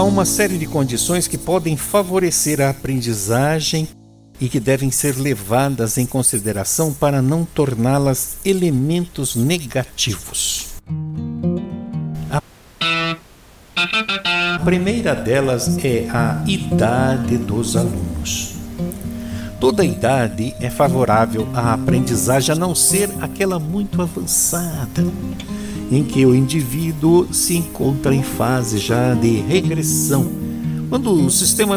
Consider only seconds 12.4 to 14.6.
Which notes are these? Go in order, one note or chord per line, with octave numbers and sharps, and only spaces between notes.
E3
F3
A3
G3
F3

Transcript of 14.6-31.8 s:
primeira delas é a idade dos alunos. Toda idade é favorável à aprendizagem, a não ser aquela muito avançada, em que o indivíduo se encontra em fase já de regressão, quando o sistema